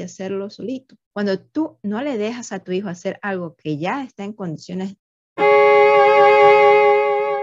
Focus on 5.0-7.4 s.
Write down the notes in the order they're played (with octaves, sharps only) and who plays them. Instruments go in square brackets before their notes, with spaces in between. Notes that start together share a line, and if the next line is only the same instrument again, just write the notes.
[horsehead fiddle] G#4 C#5